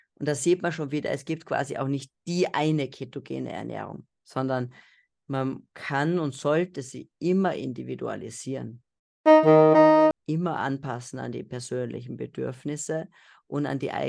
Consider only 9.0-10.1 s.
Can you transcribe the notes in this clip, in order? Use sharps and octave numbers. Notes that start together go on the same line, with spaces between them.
D#4
D#3
D#4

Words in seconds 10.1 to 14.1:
immer anpassen an die persönlichen Bedürfnisse und an die